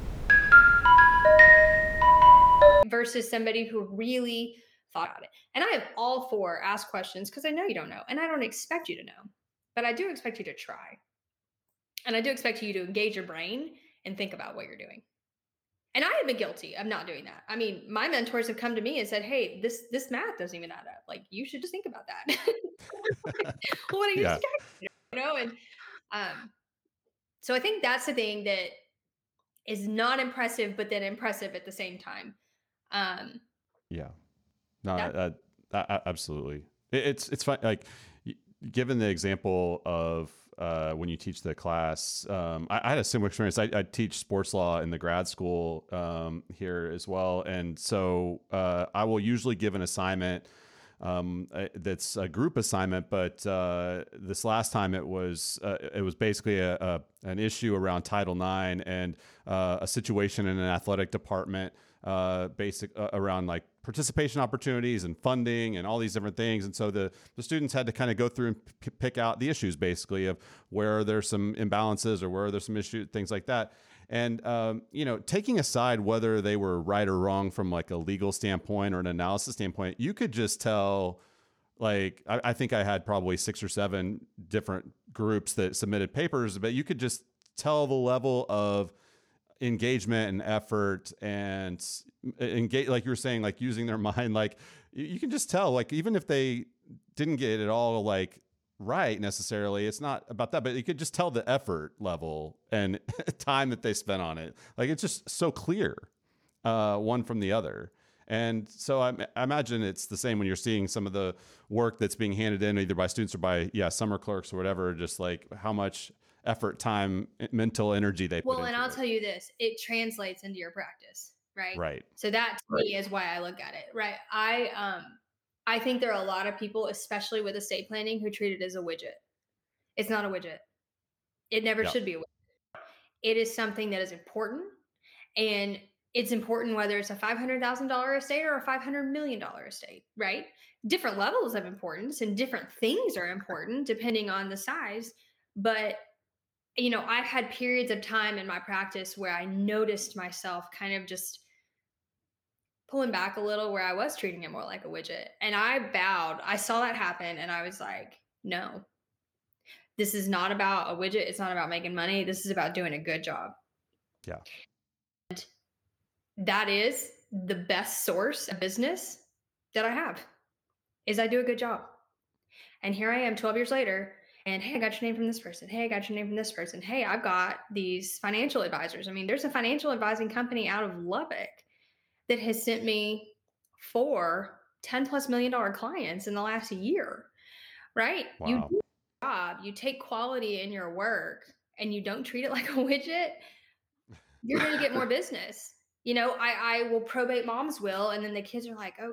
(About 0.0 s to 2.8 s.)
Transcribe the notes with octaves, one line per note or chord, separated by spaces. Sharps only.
G#6
F6
B5
G#6
D#5
A#6
B5
B5
D5